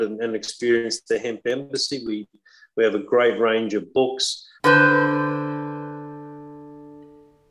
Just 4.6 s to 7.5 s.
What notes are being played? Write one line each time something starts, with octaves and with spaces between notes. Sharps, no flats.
D3 B4 C5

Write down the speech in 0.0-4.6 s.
to and experience the hemp embassy. We, we have a great range of books